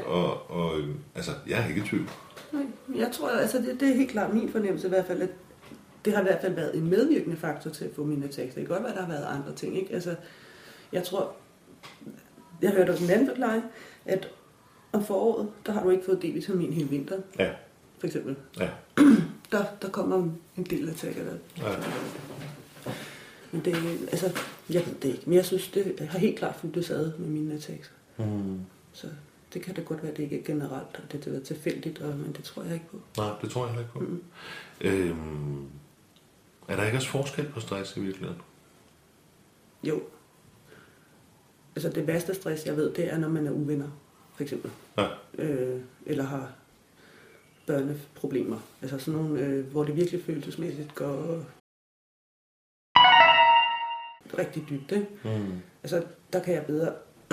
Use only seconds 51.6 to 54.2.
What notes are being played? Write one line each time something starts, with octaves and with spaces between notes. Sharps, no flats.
B5
F#5
A#5
E5
A#5